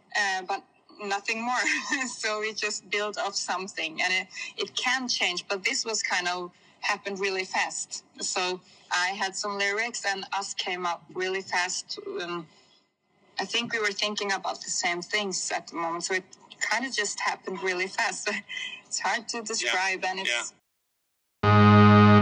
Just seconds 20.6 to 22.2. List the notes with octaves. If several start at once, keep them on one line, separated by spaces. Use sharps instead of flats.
G#2